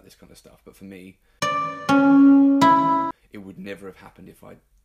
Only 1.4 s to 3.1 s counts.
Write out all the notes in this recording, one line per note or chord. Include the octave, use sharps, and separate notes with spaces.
D5
C#4
E4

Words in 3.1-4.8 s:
it would never have happened if I'd